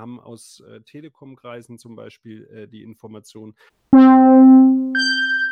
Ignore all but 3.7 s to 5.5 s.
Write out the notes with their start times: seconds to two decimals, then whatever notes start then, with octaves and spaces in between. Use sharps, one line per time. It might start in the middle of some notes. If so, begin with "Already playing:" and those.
3.93 C4
4.95 G6